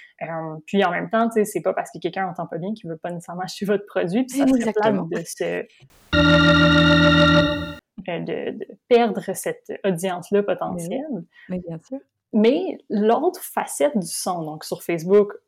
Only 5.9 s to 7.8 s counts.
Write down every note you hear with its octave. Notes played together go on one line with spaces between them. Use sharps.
E2 D4 F6 A#6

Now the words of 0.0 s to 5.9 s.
Euh, puis en même temps, tu sais, c'est pas parce que quelqu'un entend pas bien qu'il veut pas nécessairement acheter votre produit. Puis ça serait de se